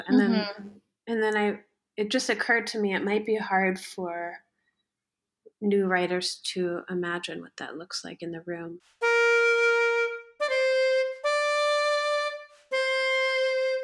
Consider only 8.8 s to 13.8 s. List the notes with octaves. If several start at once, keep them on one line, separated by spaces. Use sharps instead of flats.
A#4
D5
C5
D5
C5